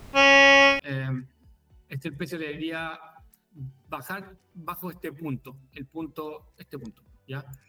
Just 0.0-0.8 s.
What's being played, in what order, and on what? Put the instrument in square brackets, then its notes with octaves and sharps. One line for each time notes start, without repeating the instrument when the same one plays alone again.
[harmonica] C#4